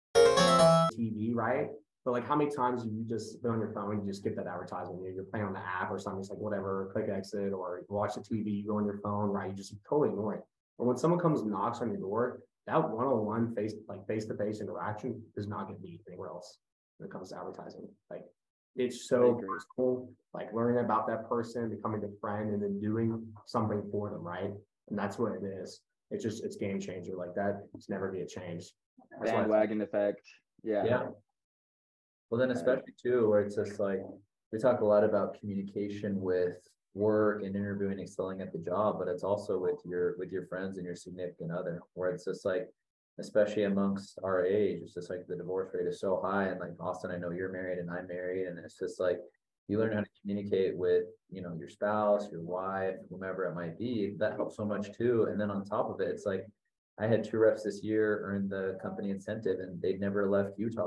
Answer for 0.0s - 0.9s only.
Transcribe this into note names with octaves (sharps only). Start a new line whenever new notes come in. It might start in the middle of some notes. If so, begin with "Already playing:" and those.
C#3 A#4
C5
F3 C4 C#5
E5
E3 E5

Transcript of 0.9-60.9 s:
TV, right? But like, how many times have you just been on your phone, you just get that advertisement, you know, you're playing on the app or something, it's like whatever, click exit or watch the TV, you go on your phone, right? You just totally ignore it. But when someone comes and knocks on your door, that one-on-one face, like face-to-face interaction is not gonna be anywhere else when it comes to advertising. Like, it's so personal, like learning about that person, becoming a friend, and then doing something for them, right? And that's what it is. It's just it's game changer like that. It's never be a change. That's Bandwagon effect. Yeah. Yeah. Well, then especially too, where it's just like, we talk a lot about communication with work and interviewing, excelling at the job, but it's also with your, with your friends and your significant other, where it's just like, especially amongst our age, it's just like the divorce rate is so high and like Austin, I know you're married and I'm married and it's just like, you learn how to communicate with, you know, your spouse, your wife, whomever it might be, that helps so much too. And then on top of it, it's like, I had two reps this year earn the company incentive and they'd never left Utah